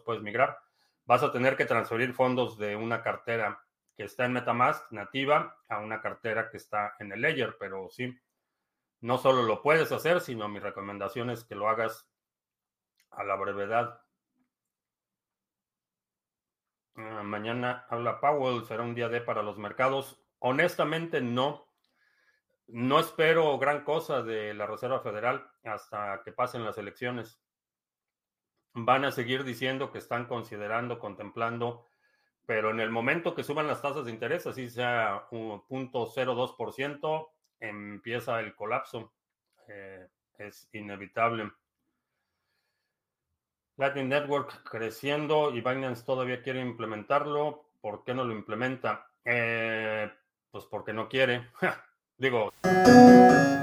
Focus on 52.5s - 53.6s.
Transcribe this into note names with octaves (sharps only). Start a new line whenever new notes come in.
F#3
C#3 B3
F#3
C#3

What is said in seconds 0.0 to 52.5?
puedes migrar. Vas a tener que transferir fondos de una cartera que está en Metamask nativa a una cartera que está en el Ledger, pero sí, no solo lo puedes hacer, sino mi recomendación es que lo hagas a la brevedad. Ah, mañana habla Powell, será un día de para los mercados. Honestamente, no. No espero gran cosa de la Reserva Federal hasta que pasen las elecciones. Van a seguir diciendo que están considerando, contemplando, pero en el momento que suban las tasas de interés, así sea un punto empieza el colapso. Eh, es inevitable. Latin Network creciendo y Binance todavía quiere implementarlo. ¿Por qué no lo implementa? Eh, pues porque no quiere. Digo,